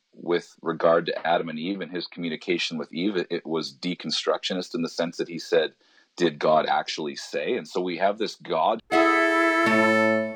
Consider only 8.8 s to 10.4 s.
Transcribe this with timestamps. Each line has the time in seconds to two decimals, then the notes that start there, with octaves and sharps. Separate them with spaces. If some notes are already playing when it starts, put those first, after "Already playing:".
8.92 E4 G#4 A4 E5 F#5
9.66 A2 A3